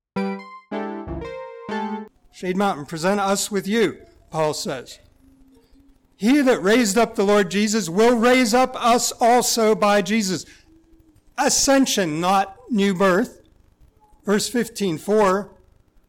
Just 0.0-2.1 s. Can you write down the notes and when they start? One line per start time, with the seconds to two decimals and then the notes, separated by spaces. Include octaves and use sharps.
0.16 G3 B4 B5 D7
0.39 C6
0.71 G#3 D4 E4 G4 A4
1.07 G1 C#2 E3
1.21 A#4 C5
1.69 G#3 A3 G4 A4 A5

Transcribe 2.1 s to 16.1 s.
Shade Mountain, present us with you. Paul says. He that raised up the Lord Jesus will raise up us also by Jesus. Ascension, not new birth. Verse 15, for